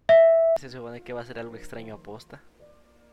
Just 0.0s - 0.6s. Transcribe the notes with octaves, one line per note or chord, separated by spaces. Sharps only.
E5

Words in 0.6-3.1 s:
se supone que va a ser algo extraño aposta.